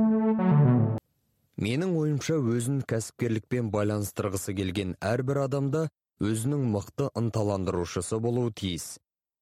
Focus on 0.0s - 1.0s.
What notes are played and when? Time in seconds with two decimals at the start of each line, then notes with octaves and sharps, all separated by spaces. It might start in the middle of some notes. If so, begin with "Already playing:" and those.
Already playing: A3
0.39 F#3
0.51 D3
0.65 B2
0.78 A2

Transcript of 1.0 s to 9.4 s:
Менің ойымша өзін кәсіпкерлікпен байланыстырғысы келген әрбір адамда өзінің мықты ынталандырушысы болуы тиіс.